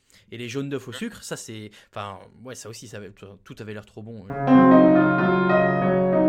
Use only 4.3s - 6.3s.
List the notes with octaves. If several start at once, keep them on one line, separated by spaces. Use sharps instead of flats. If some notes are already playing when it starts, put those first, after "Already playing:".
Already playing: C#3
C4
F#3
D#4
C#3
F4
F#3 F4
C#3 D#5
F#3 C#5
D#4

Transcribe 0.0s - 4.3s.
et les jaunes d'œufs au sucre, ça c'est, enfin ouais ça aussi ça avait, tout avait l'air trop bon.